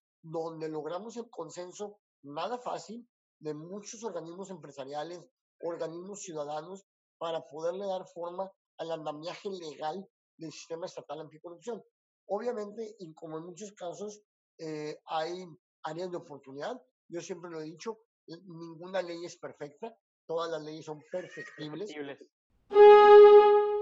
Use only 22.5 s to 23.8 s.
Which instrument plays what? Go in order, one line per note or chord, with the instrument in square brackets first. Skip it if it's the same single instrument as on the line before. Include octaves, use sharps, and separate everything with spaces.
[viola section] G#4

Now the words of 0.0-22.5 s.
donde logramos el consenso, nada fácil, de muchos organismos empresariales, organismos ciudadanos, para poderle dar forma al andamiaje legal del sistema estatal anticorrupción. Obviamente, y como en muchos casos, eh, hay áreas de oportunidad. Yo siempre lo he dicho, ninguna ley es perfecta, todas las leyes son perfectibles.